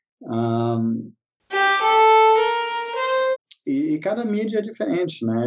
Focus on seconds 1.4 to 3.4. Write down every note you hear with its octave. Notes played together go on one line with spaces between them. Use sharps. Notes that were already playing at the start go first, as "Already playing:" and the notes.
G4
A4
A#4
C5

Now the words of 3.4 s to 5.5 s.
e, e, cada mídia é diferente, né?